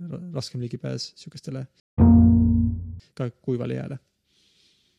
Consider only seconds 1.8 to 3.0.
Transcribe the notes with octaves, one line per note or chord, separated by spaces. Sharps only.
A1 F2 A#3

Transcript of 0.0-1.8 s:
raskem ligipääs sihukestele